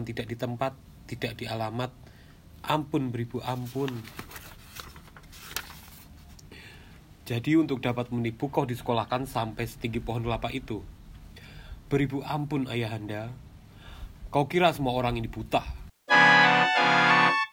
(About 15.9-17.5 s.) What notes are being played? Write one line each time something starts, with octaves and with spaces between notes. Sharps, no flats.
C#3 F3 B3 D4 G#5 B5
F#5 A5
C#3 F3 B3 D4 F5 G#5
A5 C#6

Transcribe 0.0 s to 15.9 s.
tidak di tempat, tidak di alamat. Ampun beribu ampun. Jadi untuk dapat menipu kau disekolahkan sampai setinggi pohon kelapa itu. Beribu ampun ayahanda. Kau kira semua orang ini buta?